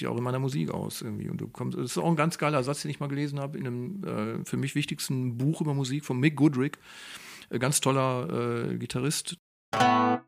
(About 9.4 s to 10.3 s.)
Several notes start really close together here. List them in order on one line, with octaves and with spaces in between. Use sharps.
A2 A3 B3